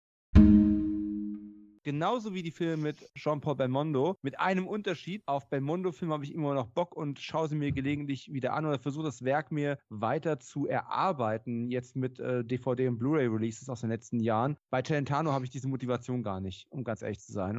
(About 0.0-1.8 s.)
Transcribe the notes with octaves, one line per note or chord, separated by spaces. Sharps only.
G#3 D#4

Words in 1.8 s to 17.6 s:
Genauso wie die Filme mit Jean-Paul Belmondo. Mit einem Unterschied. Auf Belmondo-Filme habe ich immer noch Bock und schaue sie mir gelegentlich wieder an oder versuche das Werk mir weiter zu erarbeiten, jetzt mit äh, DVD und Blu-ray-Releases aus den letzten Jahren. Bei Celentano habe ich diese Motivation gar nicht, um ganz ehrlich zu sein.